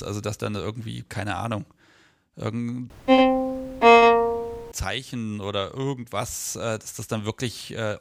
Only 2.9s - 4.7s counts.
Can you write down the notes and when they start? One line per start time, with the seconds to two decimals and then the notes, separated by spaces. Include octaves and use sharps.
3.08 C4
3.82 A#3